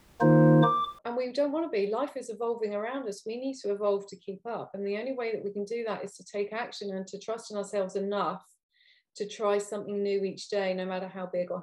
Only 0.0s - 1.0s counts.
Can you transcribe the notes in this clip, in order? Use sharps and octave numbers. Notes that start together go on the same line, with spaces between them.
D#3 A#3 D#4 F4 C5
D6